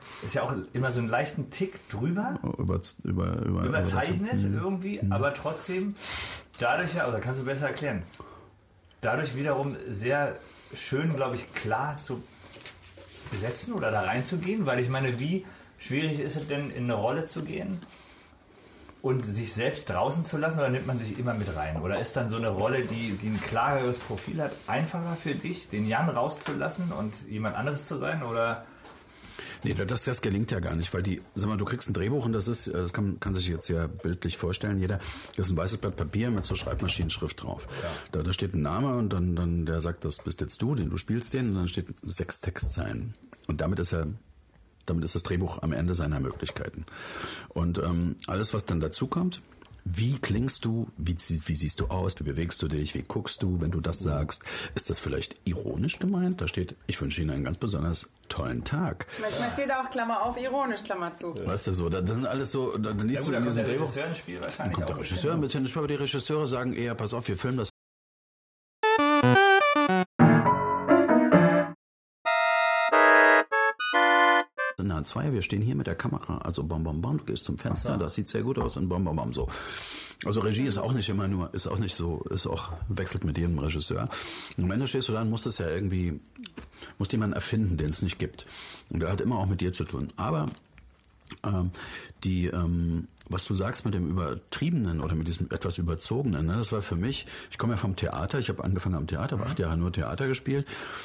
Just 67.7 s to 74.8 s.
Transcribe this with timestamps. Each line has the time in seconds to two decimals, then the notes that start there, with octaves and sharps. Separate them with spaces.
68.83 A4
68.99 D4
69.23 B2
69.35 G4
69.61 D5
69.76 D4
69.89 F#3
70.19 A#2 D#3 E3 A3
70.45 F#1 B5
70.88 C#4 D4 E4 F4
71.08 A#3 B3 D#4 E4
71.32 E3 F3 D4
72.26 E5 F5 A#5 D#6
72.92 D#4 G#4 A#4 B4 C#5 E5
73.52 A4 C#5
73.80 D#6 F#6
73.94 D4 F4 B4 C6
74.58 C5 D5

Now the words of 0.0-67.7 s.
ist ja auch immer so einen leichten Tick drüber, Über, über, über, überzeichnet Mhm. irgendwie, aber trotzdem dadurch ja, oder kannst du besser erklären, dadurch wiederum sehr schön, glaube ich, klar zu besetzen oder da reinzugehen, weil ich meine, wie schwierig ist es denn, in eine Rolle zu gehen und sich selbst draußen zu lassen oder nimmt man sich immer mit rein? Oder ist dann so eine Rolle, die, die ein klareres Profil hat, einfacher für dich, den Jan rauszulassen und jemand anderes zu sein? Oder Nee, das, das gelingt ja gar nicht, weil die, sag mal, du kriegst ein Drehbuch und das ist, das kann, kann sich jetzt ja bildlich vorstellen, jeder, das ist ein weißes Blatt Papier mit so Schreibmaschinenschrift drauf. Da, da steht ein Name und dann, dann, der sagt, das bist jetzt du, den du spielst den, und dann steht sechs Textzeilen. Und damit ist er, damit ist das Drehbuch am Ende seiner Möglichkeiten. Und ähm, alles, was dann dazu kommt, wie klingst du? Wie, wie siehst du aus? Wie bewegst du dich? Wie guckst du, wenn du das sagst? Ist das vielleicht ironisch gemeint? Da steht, ich wünsche Ihnen einen ganz besonders tollen Tag. Manchmal steht auch Klammer auf, ironisch, Klammer zu. Weißt du so, da- das sind alles so, da, dann liest gut, du in diesem der Drehbuch. Dann kommt der. Regisseur ein bisschen ins Spiel, aber die Regisseure sagen eher, pass auf, wir filmen das